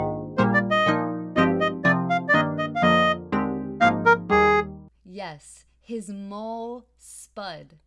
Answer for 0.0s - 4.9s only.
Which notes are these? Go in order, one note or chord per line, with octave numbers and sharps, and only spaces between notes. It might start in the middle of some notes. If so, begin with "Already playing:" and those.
Already playing: A#1 G#2 D#3
A#1 A#2 G3 A#3 C5
D5
D#5
A#2 F3 A#3 D#4
G#1 G2 F3 C4 G4 D#5
D#5
C2 C3 F3 C4 D5
F5
D5
G2 D#3 A#3 D4 D#5
D#5
F5
F2 D3 F3 A#3 D#5
D#2 D3 G#3 C4 G4
G#1 G#2 F3 A#3 D#4 F5
A#4
D#2 D#3 G3 G#4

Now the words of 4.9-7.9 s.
Yes, his mole spud.